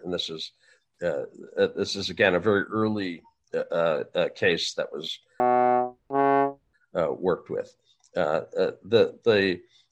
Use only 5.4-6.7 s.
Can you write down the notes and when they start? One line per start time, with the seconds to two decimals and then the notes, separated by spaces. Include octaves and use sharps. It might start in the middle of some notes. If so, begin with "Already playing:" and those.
Already playing: B2
6.12 C#3